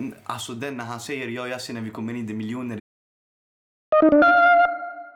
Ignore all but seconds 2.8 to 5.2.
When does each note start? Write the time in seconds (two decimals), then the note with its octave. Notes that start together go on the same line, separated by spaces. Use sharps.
3.92 D#5
4.02 D#4
4.12 D4
4.22 F5